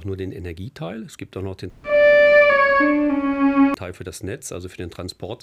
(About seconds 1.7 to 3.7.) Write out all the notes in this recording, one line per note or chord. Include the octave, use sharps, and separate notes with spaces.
D5
C#5
D4
C#4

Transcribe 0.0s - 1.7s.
auch nur den Energieteil, es gibt auch noch den